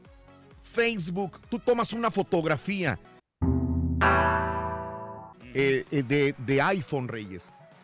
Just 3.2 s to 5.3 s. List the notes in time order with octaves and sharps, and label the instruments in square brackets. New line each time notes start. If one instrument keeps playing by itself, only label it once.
[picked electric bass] E2 C3
[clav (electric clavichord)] A2 E3 G3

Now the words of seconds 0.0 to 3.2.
Facebook, tú tomas una fotografía